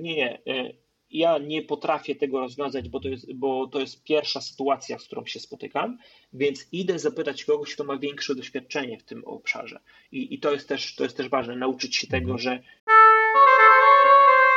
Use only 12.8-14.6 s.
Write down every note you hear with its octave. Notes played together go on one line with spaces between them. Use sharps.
A4
C#5
C5
A4
C5
C#5
C#5
C5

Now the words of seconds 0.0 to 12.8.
Nie, nie. Ja nie potrafię tego rozwiązać, bo to, jest, bo to jest pierwsza sytuacja, z którą się spotykam, więc idę zapytać kogoś, kto ma większe doświadczenie w tym obszarze. I, i to, jest też, to jest też ważne, nauczyć się tego, że